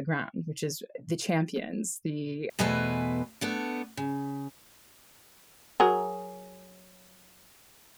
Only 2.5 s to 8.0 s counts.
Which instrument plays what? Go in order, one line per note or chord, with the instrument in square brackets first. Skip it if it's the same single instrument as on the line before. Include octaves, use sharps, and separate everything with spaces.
[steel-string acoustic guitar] E2 B2 A3 B4 C5 G#5
A3 B3 D4
C#3
[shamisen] F#3 G#4 A#4